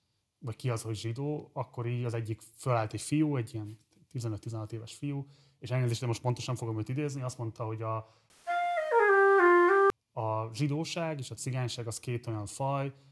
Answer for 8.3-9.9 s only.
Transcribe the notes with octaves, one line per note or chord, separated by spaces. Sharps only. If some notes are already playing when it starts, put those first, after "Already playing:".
F5
D#5
A#4
G#4
G4
F4
G4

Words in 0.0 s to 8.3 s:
vagy ki az, hogy zsidó, akkor így az egyik fölállt egy fiú, egy ilyen 15-16 éves fiú, és elnézést, de most pontosan fogom őt idézni, azt mondta, hogy a,